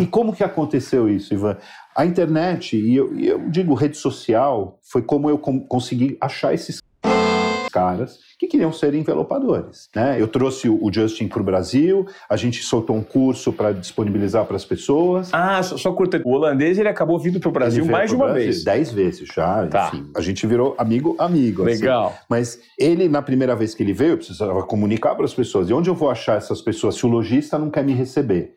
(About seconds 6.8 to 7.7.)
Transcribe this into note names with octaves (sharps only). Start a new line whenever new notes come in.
F#2 A3 B3 C4 C5